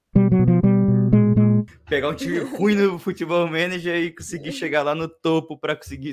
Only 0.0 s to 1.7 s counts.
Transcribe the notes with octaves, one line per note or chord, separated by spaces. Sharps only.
B2 G3
F#3
B2
F3
B2 G3
B2
A#2 G#3
A#2 G#3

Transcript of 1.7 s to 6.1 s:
pegar um time ruim no Futebol Manager e conseguir chegar lá no topo para conseguir